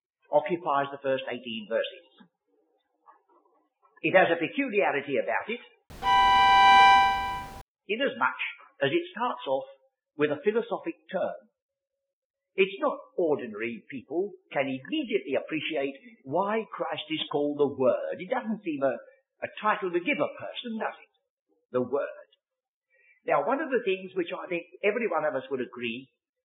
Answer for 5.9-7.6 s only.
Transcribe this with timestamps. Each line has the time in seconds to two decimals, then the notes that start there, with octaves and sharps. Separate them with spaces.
6.05 G5 B5